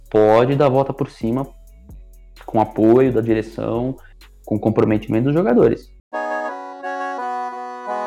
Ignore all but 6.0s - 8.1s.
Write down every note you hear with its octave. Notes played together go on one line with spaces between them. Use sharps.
B3 D#4 G#4 C#5
C#5
C#5
C#4 F#4 B4
C#4 F#4 C#5
C#5
B3 F#4 B4
B3 F#4
G#3 B3 F#4